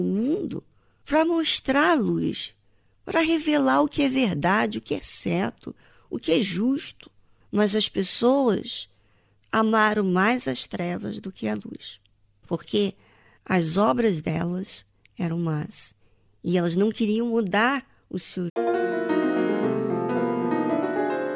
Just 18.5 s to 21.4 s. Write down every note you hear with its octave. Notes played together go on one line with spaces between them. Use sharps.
A#3 F4
F4
F#4
F#3
E4
F#3 D#4
C4
F#3 A#3
G#3
C3 A3
F3
B3
F3 A#3
F3
D#4
D4 E4
F#4
D4 G#4
C5